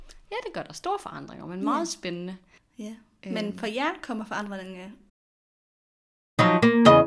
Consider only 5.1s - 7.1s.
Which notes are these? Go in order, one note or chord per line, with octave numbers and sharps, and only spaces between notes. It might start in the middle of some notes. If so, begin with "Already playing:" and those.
F3 F#3 D#4
A#3
E2 C#3 D#5